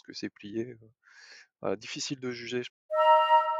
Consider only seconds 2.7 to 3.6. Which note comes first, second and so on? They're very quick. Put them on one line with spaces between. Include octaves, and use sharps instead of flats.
D#5 E6 A#5